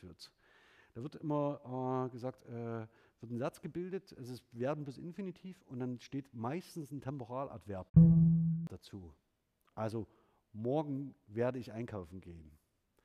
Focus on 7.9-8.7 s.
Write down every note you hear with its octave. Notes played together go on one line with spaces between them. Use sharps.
E3